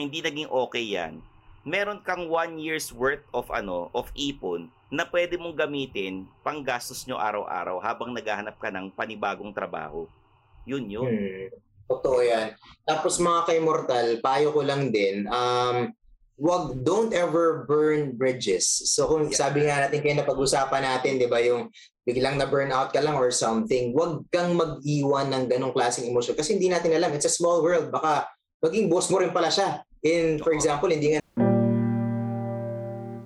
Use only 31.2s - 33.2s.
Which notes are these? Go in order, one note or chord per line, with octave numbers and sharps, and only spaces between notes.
A#2 G3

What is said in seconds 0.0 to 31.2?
hindi naging okay yan, meron kang one year's worth of ano of ipon na pwede mong gamitin pang gastos nyo araw-araw habang naghahanap ka ng panibagong trabaho. Yun yun. Hmm. Totoo yan. Tapos mga ka-immortal, payo ko lang din, um, wag, don't ever burn bridges. So kung yeah. sabi nga natin kayo na pag-usapan natin, di ba, yung biglang na burnout ka lang or something, wag kang mag-iwan ng ganong klaseng emosyon kasi hindi natin alam. It's a small world. Baka maging boss mo rin pala siya. In, for example, hindi nga